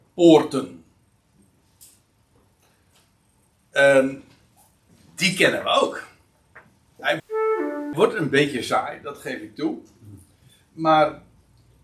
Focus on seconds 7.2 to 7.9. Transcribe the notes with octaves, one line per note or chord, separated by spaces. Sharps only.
A4
F#4
D4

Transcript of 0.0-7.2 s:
poorten. En die kennen we ook. Hij